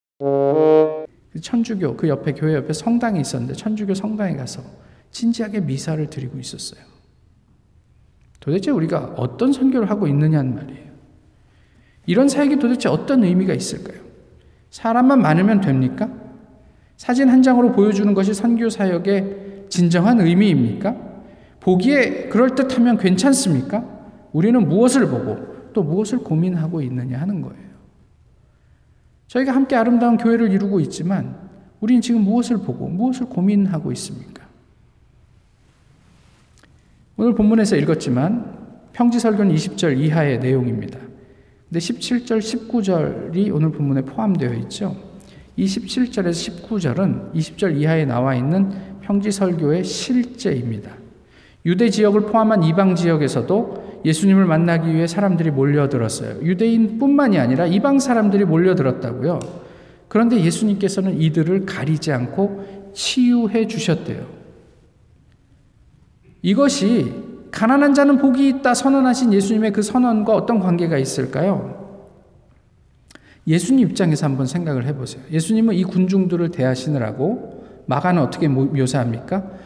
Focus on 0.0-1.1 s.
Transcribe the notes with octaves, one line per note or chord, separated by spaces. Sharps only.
C#3
D#3